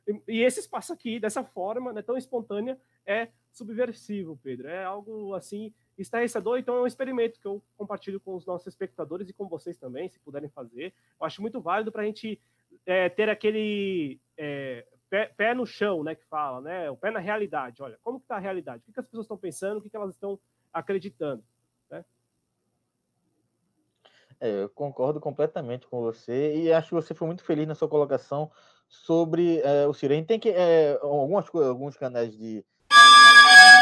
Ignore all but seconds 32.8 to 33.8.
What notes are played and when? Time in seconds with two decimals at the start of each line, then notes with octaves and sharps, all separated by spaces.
32.92 D6 G#6
33.47 F#5 G#6